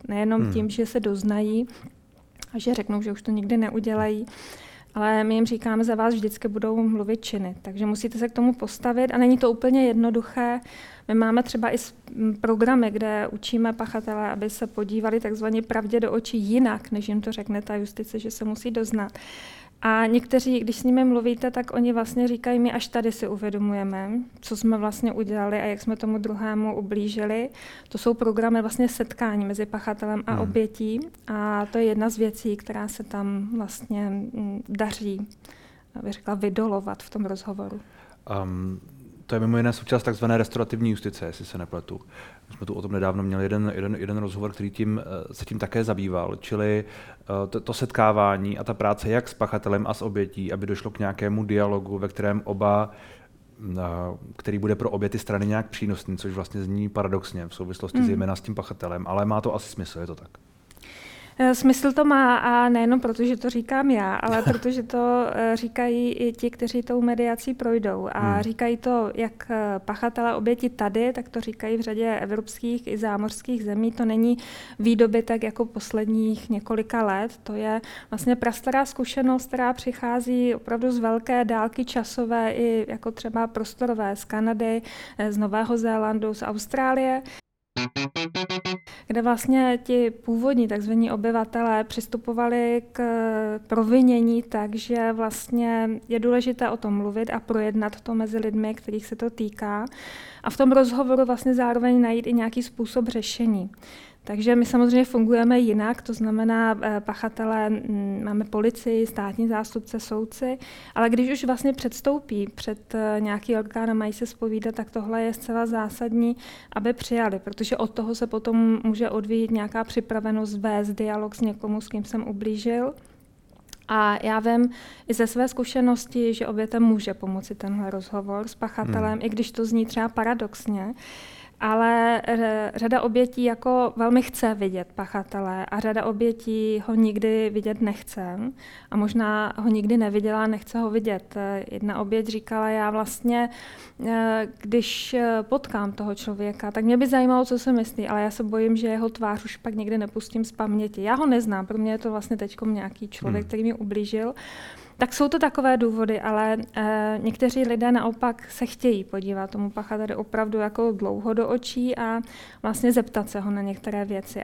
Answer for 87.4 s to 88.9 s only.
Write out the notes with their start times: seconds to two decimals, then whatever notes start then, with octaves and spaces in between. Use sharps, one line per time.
87.77 B2
87.96 C#3
88.16 E3
88.36 F#3
88.50 F#3
88.66 F#3